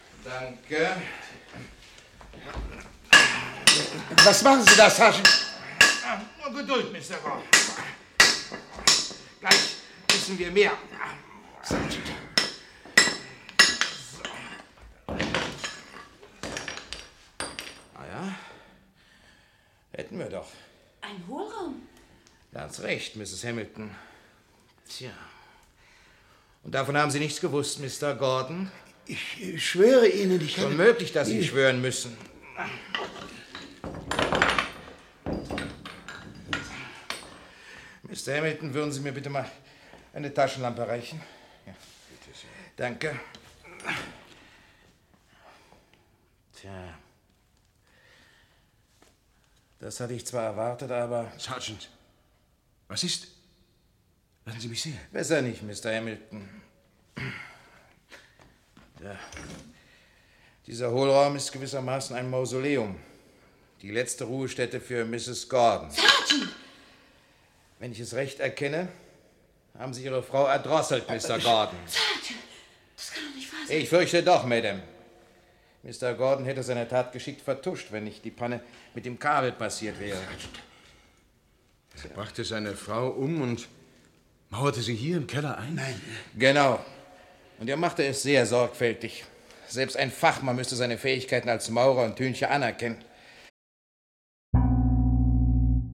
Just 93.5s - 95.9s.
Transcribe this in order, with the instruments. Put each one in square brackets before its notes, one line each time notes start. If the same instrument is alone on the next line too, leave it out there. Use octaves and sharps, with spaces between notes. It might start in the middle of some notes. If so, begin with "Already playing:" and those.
[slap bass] A#1 B3 C4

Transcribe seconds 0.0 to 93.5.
Danke. Was machen Sie da, Sergeant? Ah, Nur Geduld, Mr. Gordon. Gleich wissen wir mehr. So. Ah ja. Hätten wir doch. Ein Hohlraum. Ganz recht, Mrs. Hamilton. Tja. Und davon haben Sie nichts gewusst, Mr. Gordon? Ich schwöre Ihnen, ich Schon habe... möglich, dass Sie schwören müssen. Mr. Hamilton, würden Sie mir bitte mal eine Taschenlampe reichen? Ja. Danke. Tja. Das hatte ich zwar erwartet, aber. Sergeant, was ist? Lassen Sie mich sehen. Besser nicht, Mr. Hamilton. Ja. Dieser Hohlraum ist gewissermaßen ein Mausoleum. Die letzte Ruhestätte für Mrs. Gordon. Sergeant! Wenn ich es recht erkenne, haben Sie Ihre Frau erdrosselt, Mr. Gordon. Sergeant! Das kann doch nicht wahr sein. Ich fürchte doch, Madame. Mr. Gordon hätte seine Tat geschickt vertuscht, wenn nicht die Panne mit dem Kabel passiert wäre. Er brachte seine Frau um und mauerte sie hier im Keller ein? Nein. Genau. Und er machte es sehr sorgfältig. Selbst ein Fachmann müsste seine Fähigkeiten als Maurer und Tüncher anerkennen.